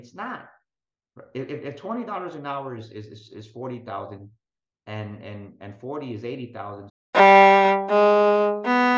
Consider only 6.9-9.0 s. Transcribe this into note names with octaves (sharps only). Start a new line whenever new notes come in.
G3
G#3
B3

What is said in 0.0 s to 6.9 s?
It's not. If, if twenty dollars an hour is is is forty thousand, and and and forty is eighty thousand,